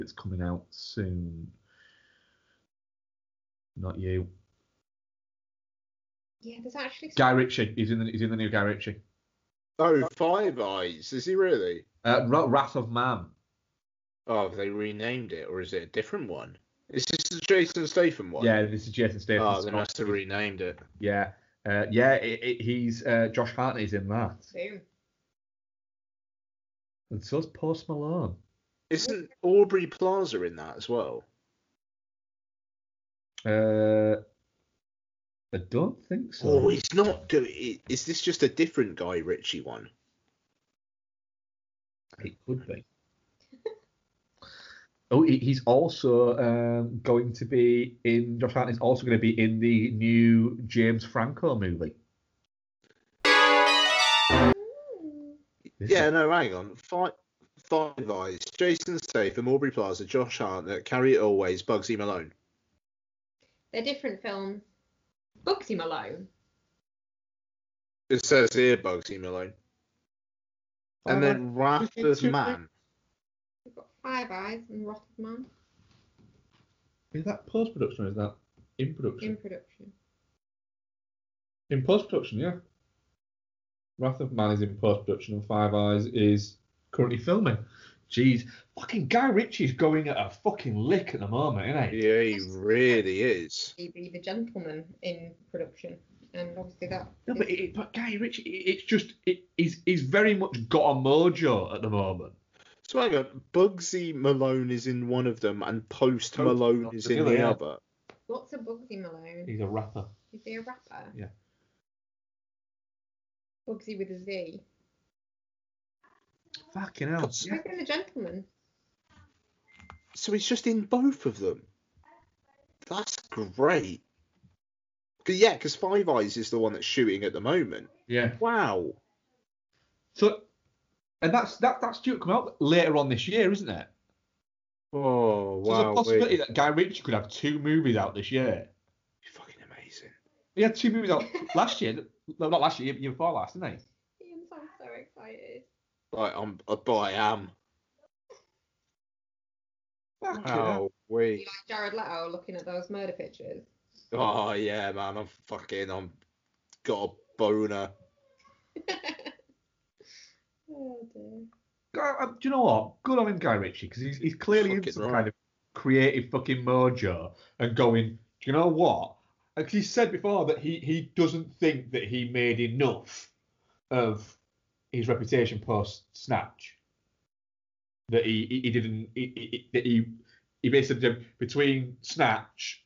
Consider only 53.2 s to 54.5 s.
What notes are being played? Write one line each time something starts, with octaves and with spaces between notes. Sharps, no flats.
D4 G#4 B4 C#5
D#5 B5
E5 F#5
A5 A#5 D6
E2 C3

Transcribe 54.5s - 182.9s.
This Yeah, no, hang on. Five, five Eyes. Jason Statham, Aubrey Plaza, Josh Hartnett, Carrie It Always, Bugzy Malone. They're different films. Bugsy Malone. It says here Bugzy Malone. And Oh, then Wrath of Man. We've got Five Eyes and Wrath of Man Is that post production or is that in production? in production. In post production, yeah. Wrath of Man is in post production, and Five Eyes is currently filming. Jeez, fucking Guy Ritchie's going at a fucking lick at the moment, isn't he? Yeah, he really is. He'd be the gentleman in production, and obviously that. No, but, it, but Guy Ritchie, it's just it, he's he's very much got a mojo at the moment. So hang on, Bugzy Malone is in one of them, and Post Post Malone Malone, is in the yeah. other. What's a Bugzy Malone? He's a rapper. Is he a rapper? Yeah. Bugzy with a Z. Fucking hell. What's- Yeah. Who's been the gentleman? So he's just in both of them. That's great. 'Cause- Yeah, because Five Eyes is the one that's shooting at the moment. yeah. Wow. So, and that's that that's due to come out later on this year, isn't it? Oh So there's a possibility wait. that Guy Ritchie could have two movies out this year. Fucking amazing. He had two movies out last year. No, not last year, You year before last, didn't he? Ian sounds so excited. Right, I'm, but I am. Fucking hell. We. like Jared Leto looking at those murder pictures? Oh yeah, man. I'm fucking. I'm got a boner. oh dear. uh, do you know what? Good on him, Guy Ritchie, because he's, he's clearly Fucking in some right. kind of creative fucking mojo and going, do you know what? Because he said before that he, he doesn't think that he made enough of his reputation post Snatch. That he, he, he didn't, he, he, he, he basically between Snatch